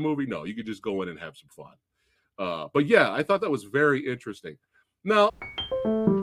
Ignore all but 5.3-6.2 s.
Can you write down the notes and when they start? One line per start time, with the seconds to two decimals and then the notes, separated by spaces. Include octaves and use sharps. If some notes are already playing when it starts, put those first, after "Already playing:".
5.42 C#7
5.58 G7
5.71 C5
5.85 A3
6.07 G3